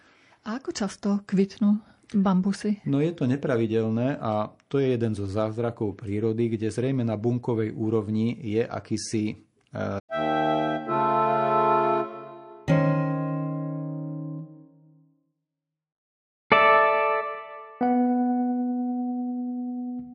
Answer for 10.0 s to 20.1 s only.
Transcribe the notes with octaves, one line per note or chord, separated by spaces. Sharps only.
D#2 E5 G5
C#3 A3 F4 A4
D#3 C#4 C5
A4 D5 E5 A5
B3 F#5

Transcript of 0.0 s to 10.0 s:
A ako často kvitnú bambusy? No je to nepravidelné a to je jeden zo zázrakov prírody, kde zrejme na bunkovej úrovni je akýsi